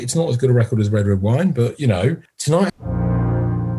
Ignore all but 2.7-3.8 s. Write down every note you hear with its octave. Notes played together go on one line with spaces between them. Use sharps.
A#1 F2 D#3 F3